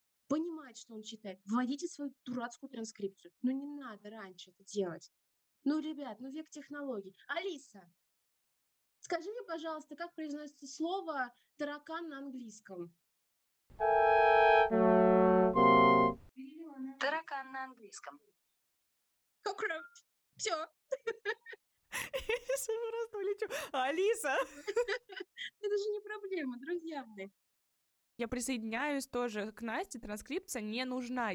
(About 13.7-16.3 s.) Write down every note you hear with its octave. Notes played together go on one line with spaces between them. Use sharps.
A4 A#4 E5 G5 G#5
F#3 A3
C3 F#3 A#3 C6